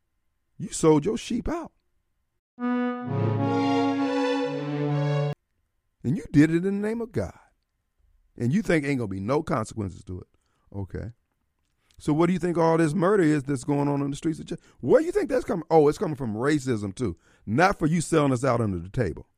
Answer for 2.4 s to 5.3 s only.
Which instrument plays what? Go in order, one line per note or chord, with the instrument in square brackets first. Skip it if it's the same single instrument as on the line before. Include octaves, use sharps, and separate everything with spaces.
[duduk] B3
[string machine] A2 F3 [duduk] C#3
[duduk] C#4 [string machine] A#4 F5
[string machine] B4 A5
D3
[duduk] D3 [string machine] C#5